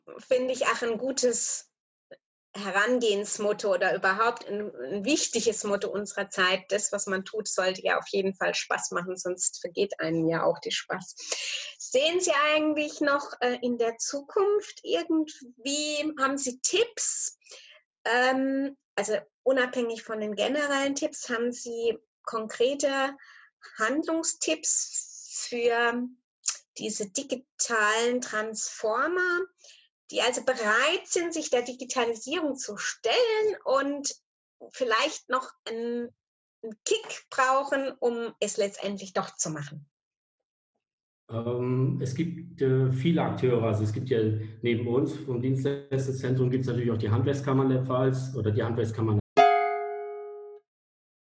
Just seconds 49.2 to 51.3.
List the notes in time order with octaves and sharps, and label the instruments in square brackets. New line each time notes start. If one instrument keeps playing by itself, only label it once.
[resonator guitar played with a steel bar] G#4 F5 F#5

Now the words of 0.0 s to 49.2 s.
finde ich, auch ein gutes Herangehensmotto oder überhaupt ein, ein, wichtiges Motto unserer Zeit. Das, was man tut, sollte ja auf jeden Fall Spaß machen, sonst vergeht einem ja auch die Spaß. Sehen Sie eigentlich noch äh, in der Zukunft irgendwie, haben Sie Tipps? Ähm, also unabhängig von den generellen Tipps, haben Sie konkrete Handlungstipps für diese digitalen Transformer? Die also bereit sind, sich der Digitalisierung zu stellen und vielleicht noch einen, einen Kick brauchen, um es letztendlich doch zu machen? Ähm, es gibt äh, viele Akteure, also es gibt ja neben uns vom Dienstleisterzentrum gibt es natürlich auch die Handwerkskammern der Pfalz oder die Handwerkskammern